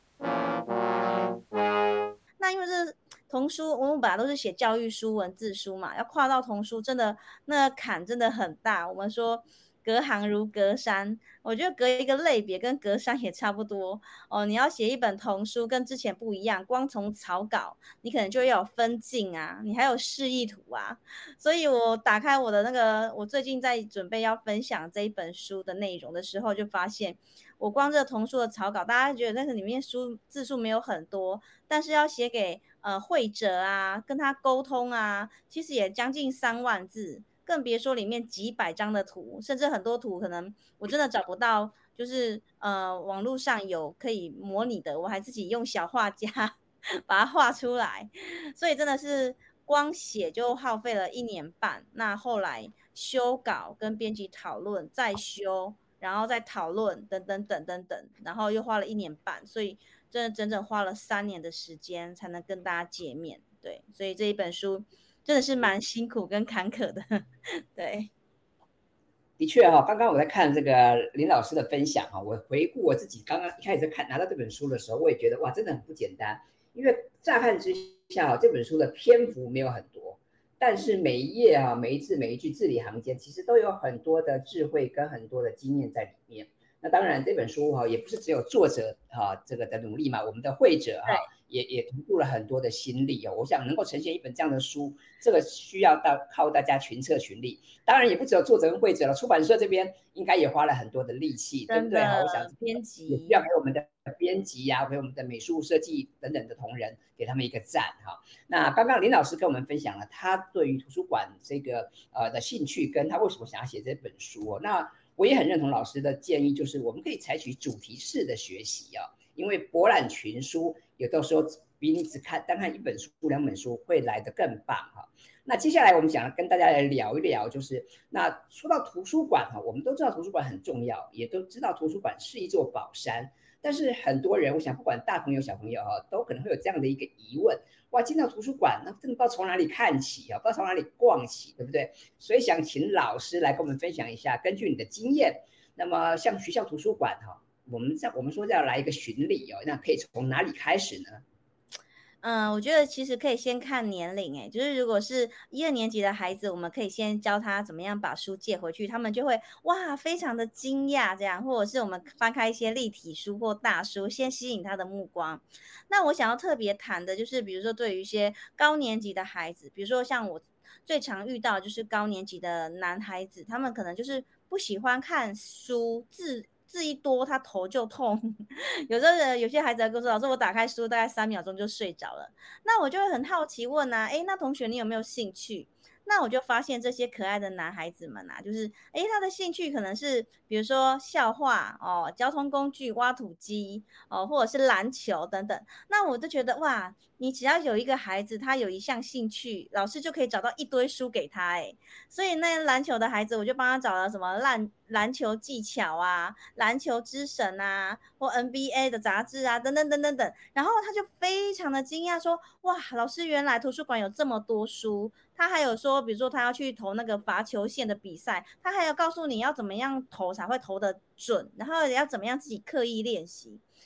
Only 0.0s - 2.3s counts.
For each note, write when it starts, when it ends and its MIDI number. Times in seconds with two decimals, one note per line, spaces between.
0.22 0.58 40
0.22 0.58 46
0.22 0.58 52
0.22 0.58 53
0.22 0.58 58
0.22 0.58 61
0.68 1.34 46
0.68 1.34 54
0.68 1.34 55
1.54 2.08 44
1.54 2.08 56
1.54 2.08 68